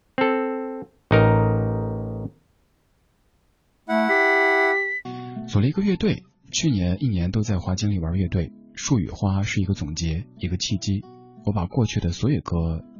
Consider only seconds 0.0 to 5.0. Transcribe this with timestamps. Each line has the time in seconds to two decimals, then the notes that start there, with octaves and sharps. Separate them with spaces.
0.18 C4 A4
1.11 A1 D#4 A#4
3.89 A3 E4 F#5
4.09 G4 B6